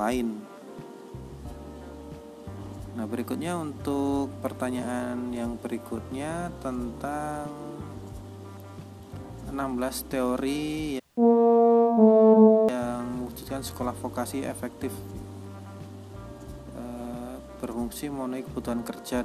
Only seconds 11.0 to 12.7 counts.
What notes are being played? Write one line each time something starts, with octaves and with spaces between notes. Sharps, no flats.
A#3
A3
A3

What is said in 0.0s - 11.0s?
lain Nah, berikutnya untuk pertanyaan yang berikutnya tentang 16 teori